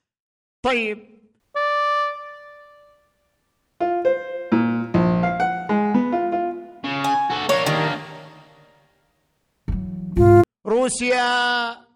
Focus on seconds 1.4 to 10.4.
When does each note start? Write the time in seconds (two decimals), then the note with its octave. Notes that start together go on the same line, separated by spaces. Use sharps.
1.56 D5
3.80 F4
4.05 C5
4.52 A#2
4.94 A#1
5.23 F5
5.40 F#5
5.69 G#3
5.94 B3
6.12 F4
6.32 F4
6.84 C#3
7.04 G#5
7.30 F#4 A4
7.49 A#3 D4 C#5
7.66 D#3 G3
9.68 E3 F#3
10.17 G#2 C3 F4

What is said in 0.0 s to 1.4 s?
طيب